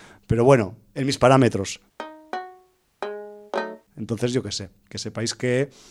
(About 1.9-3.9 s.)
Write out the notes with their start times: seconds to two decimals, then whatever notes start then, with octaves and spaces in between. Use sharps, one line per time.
2.00 D#4
2.33 F#4
3.02 G#3
3.54 F#3 A3 D#4